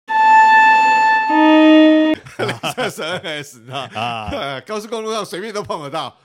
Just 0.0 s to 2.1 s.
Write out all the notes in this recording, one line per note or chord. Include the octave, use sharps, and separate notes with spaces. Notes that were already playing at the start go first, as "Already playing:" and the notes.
A5
D#4